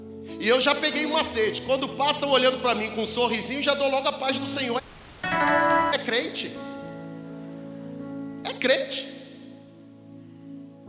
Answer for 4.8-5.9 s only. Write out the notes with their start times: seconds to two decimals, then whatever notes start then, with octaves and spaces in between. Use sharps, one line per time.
5.23 F#4
5.31 E4
5.40 D4
5.47 E4
5.70 E4